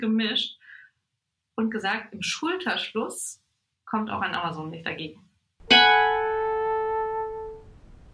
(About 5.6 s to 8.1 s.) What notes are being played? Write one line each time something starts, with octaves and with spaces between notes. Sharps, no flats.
A4 F#5 G#5 B5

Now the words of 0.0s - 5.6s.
gemischt und gesagt, im Schulterschluss kommt auch ein Amazon nicht dagegen.